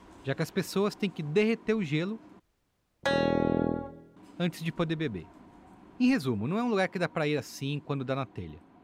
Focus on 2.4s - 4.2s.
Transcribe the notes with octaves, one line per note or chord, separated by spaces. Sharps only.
E1 C#4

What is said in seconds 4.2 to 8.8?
antes de poder beber. Em resumo, não é um lugar que dá para ir assim quando dá na telha.